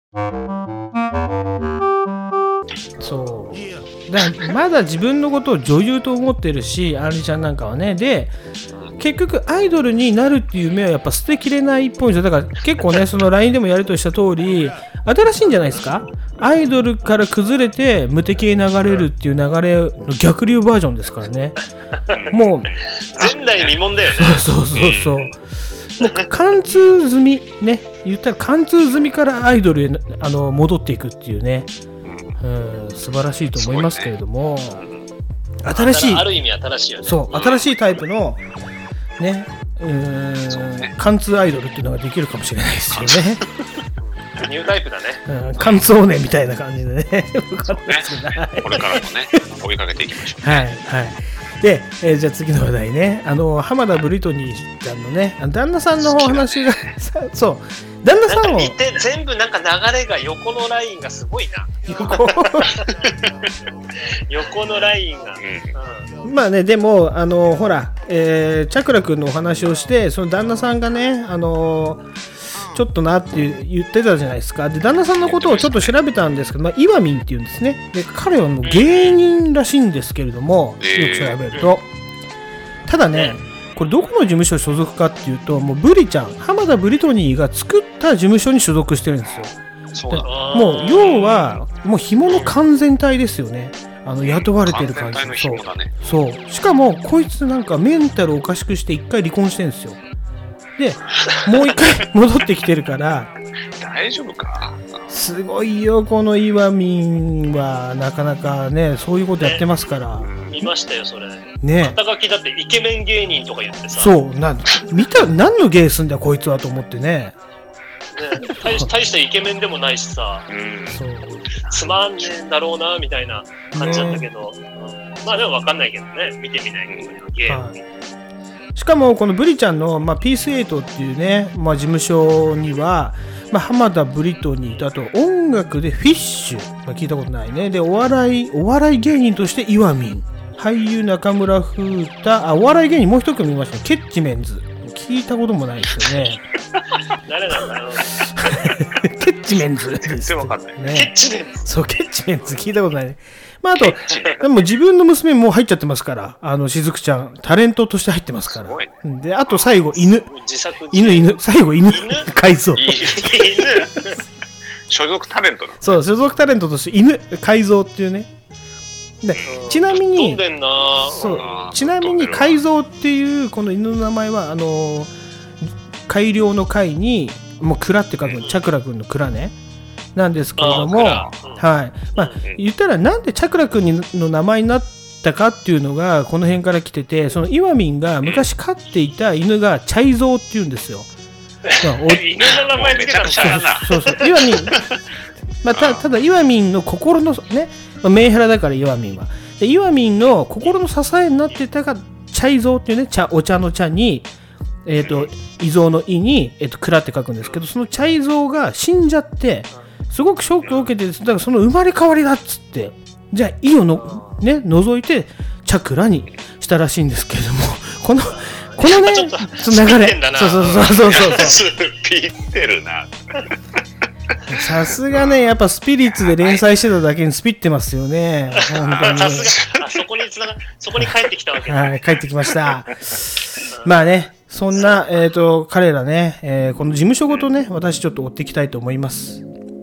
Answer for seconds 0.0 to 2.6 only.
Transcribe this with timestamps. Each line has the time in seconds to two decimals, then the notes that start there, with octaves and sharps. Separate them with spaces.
0.15 G#2
0.31 C2
0.47 G3
0.66 A2
0.94 A#3
1.12 E2
1.27 G2
1.43 G2
1.58 D#2
1.80 G4
2.06 G3
2.32 G4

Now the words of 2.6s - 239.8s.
そう。だまだ自分のことを女優と思ってるし、アンリちゃんなんかはね。で、結局アイドルになるっていう夢はやっぱ捨てきれないっぽいんですよ。だから結構ね、その LINE でもやりとりした通り、新しいんじゃないですか？アイドルから崩れて無敵へ流れるっていう流れの逆流バージョンですからね。もう、前代未聞だよね。そうそうそう。もう貫通済み、ね、言ったら貫通済みからアイドルへあの戻っていくっていうね、うん、素晴らしいと思いますけれども、新しい、ある意味新しいよね。そう、新しいタイプの、ね、うーん、ね貫通アイドルっていうのができるかもしれないですよね。ニュータイプだね。うん、貫通おねみたいな感じでね。わかんないですけどはいこれからもね、追いかけていきましょう。はい、はい。で、えーじゃあ次の話題ね。あの、浜田ブリトニーちゃんのね、旦那さんのお話が、さそう、旦那さんを、似て、全部なんか流れが横のラインがすごいな。横横のラインが。うん。うんまあね、でも、あの、ほら、えー、チャクラ君のお話をして、その旦那さんがね、あのちょっとなって言ってたじゃないですか。で、旦那さんのことをちょっと調べたんですけど、まあ、イワミンっていうんですね。で、彼はもう芸人らしいんですけれども、えーよく調べると。ただね、これどこの事務所所属かっていうと、もうブリちゃん、浜田ブリトニーが作った事務所に所属してるんですよ。そうもう、要は、もう紐の完全体ですよね。あの、雇われてる感じのそう。そう。しかも、こいつなんかメンタルおかしくして一回離婚してるんですよ。で、もう一回戻ってきてるから、大丈夫か？すごいよ、このイワミンは、なかなかね、そういうことやってますから。見ましたよ、それ。ね。肩書きだってイケメン芸人とか言ってさ。そう、なん見た、何の芸すんだよ、こいつはと思ってね。ね大し 大したイケメンでもないしさ、うん。そう。つまんねえんだろうな、みたいな感じだったけど。うんまあでもわかんないけどね。見てみないけど、ゲーム。はいしかもこのブリちゃんの、まあ、ピースエイトっていうね、まあ、事務所には、まあ、浜田ブリトニーとあと音楽でフィッシュ、まあ、聞いたことないね。でお笑いお笑い芸人としてイワミン俳優中村風太あお笑い芸人もう一組いましたね。ケッチメンズ。聞いたこともないですよね。誰なんだろう。ケッチメンズ全然わかんない。ケッねチメンそうケッチメンズ聞いたことないねまああとでも自分の娘も入っちゃってますから。あのしずくちゃんタレントとして入ってますから。ねうん。であと最後犬。自作自犬犬。最後犬。犬？改造。犬。所属タレントそう所属タレントとして犬。改造っていうね。でちなみにそう。ちなみに改造っていうこの犬の名前はあの改良の会にもう蔵って書くの。チャクラ君の蔵ねなんですけれどもあーはい。まあ言ったらなんでチャクラ君にの名前になったかっていうのがこの辺から来ててそのイワミンが昔飼っていた犬がチャイゾウっていうんですよ。犬の名前つけたのめちゃくちゃだなそう。そう、イワミン、まあ、たただ、イワミンの心のね、まあメンヘラだから、イワミンは。でイワミンの心の支えになってたが、チャイゾウっていうね、茶お茶の茶に、えっ、と、遺蔵の意に、えっ、と、蔵って書くんですけど、その茶遺蔵が死んじゃって、すごくショックを受けて、だからその生まれ変わりだっつって、じゃあ、意をの、ね、除いて、チャクラにしたらしいんですけれども、この、このね、流れそうそうそうそうそうピってるな。さすがね、やっぱスピリッツで連載してただけにスピってますよね。本当に。さすが、あそこにつなが、そこに帰ってきたわけだ。はい、帰ってきました。まあね、そんな、えっ、と、彼らね、えーこの事務所ごとね、私ちょっと追っていきたいと思います。